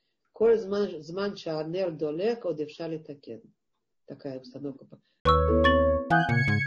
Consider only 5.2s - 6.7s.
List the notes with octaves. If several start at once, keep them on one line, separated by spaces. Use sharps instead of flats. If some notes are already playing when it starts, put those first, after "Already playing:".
D#2 B4 C#5 C#6 E6
B3 E4 A4
C4 C#6 A6 F#7
E3 F5 F#5 G#5 D#6 F#6 G6
A#2 C#3 G#6 C#7
G#2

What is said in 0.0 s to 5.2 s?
Коль зман шаарнер долек одевшали такен. Такая установка.